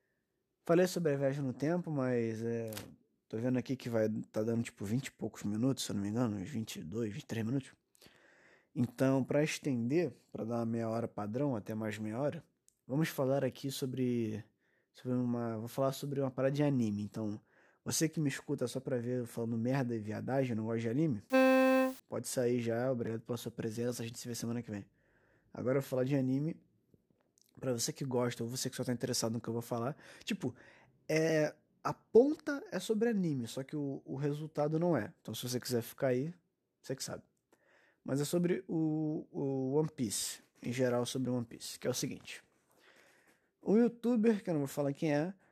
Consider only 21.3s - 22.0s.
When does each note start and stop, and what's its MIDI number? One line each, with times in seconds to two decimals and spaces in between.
21.33 21.86 60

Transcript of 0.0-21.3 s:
falei sobre a viagem no tempo, mas é, tô vendo aqui que vai tá dando tipo 20 e poucos minutos, se eu não me engano, uns 22, 23 minutos. Então, para estender, para dar uma meia hora padrão, até mais meia hora, Vamos falar aqui sobre, sobre uma. Vou falar sobre uma parada de anime. Então, você que me escuta só pra ver falando merda e viadagem, não gosta de anime,